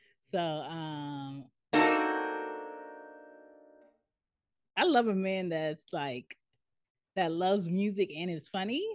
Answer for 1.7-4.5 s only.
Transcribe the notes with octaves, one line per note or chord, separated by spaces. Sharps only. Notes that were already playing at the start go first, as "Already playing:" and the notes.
A#3 C4 D4 D#4 F#4 A4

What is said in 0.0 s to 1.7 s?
So um